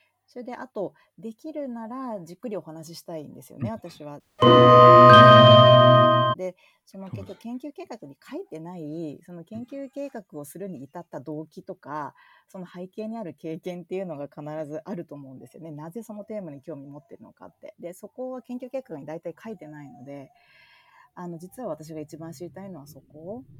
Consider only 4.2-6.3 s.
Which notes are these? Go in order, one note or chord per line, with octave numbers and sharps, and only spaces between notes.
B2 F4 B4 D#5 C6
A2 G6 G7